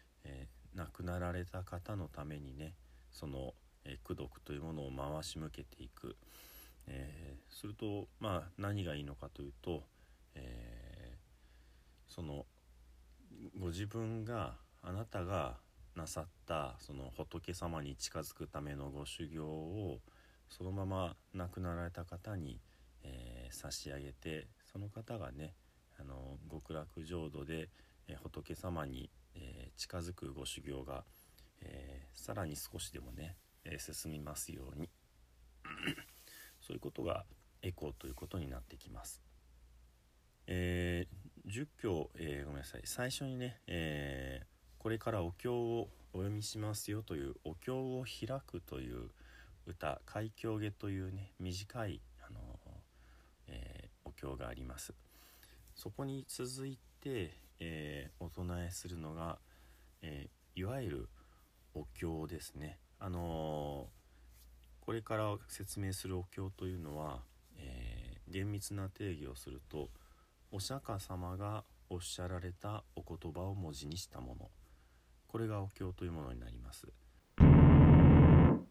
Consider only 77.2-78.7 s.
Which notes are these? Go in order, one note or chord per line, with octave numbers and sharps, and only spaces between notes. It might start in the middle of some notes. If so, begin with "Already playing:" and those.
F1 D#2 C#3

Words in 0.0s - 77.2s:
えー、亡くなられた方のためにねその、え功徳というものを回し向けていく、えするとまあ何がいいのかというと、えそのご自分があなたがなさったその仏様に近づくためのご修行をそのまま亡くなられた方に、えー、差し上げてその方がねあの極楽浄土で、えー、仏様に、えー、近づくご修行が、えさらに少しでもね、え進みますようにそういうことがエコーということになってきます。えー、10教、え、ごめんなさい最初にね、え これからお経をお読みしますよというお経を開くという歌海峡下というね短いあの、えー、お経があります。そこに続いて、えー、お唱えするのが、えー、いわゆるお経ですね。あのこれから説明するお経というのは、え厳密な定義をするとお釈迦様がおっしゃられたお言葉を文字にしたもの。これがお経というものになります。